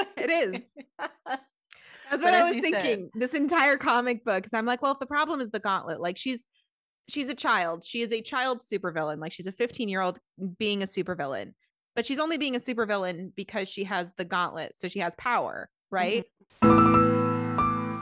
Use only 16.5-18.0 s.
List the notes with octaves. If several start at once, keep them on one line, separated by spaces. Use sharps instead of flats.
A2 E3 B3 E6
D6
E6
D6
E6
D6